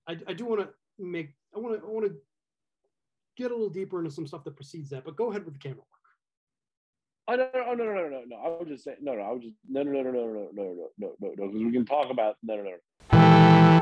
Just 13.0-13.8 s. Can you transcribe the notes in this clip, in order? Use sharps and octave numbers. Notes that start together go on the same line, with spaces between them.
A#2 D#3 E3 G#3 G4 A4